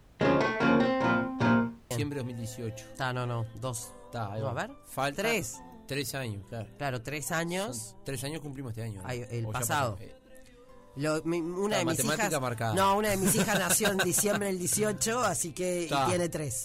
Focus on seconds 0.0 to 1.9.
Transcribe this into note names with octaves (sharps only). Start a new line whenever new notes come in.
D2 C#3 F3 G#3
A3
D2 C#3 F3 A#3
C4
C2 A#2 F3
C2 A#2 F3